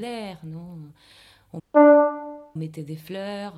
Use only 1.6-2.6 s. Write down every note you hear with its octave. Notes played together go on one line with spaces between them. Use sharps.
D4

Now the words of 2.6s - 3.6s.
mettait des fleurs,